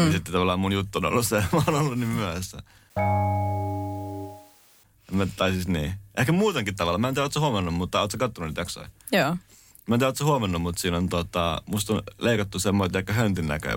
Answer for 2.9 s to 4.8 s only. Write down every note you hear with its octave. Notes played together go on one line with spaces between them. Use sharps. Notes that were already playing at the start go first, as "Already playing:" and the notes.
G2 D#5 G#5 C#7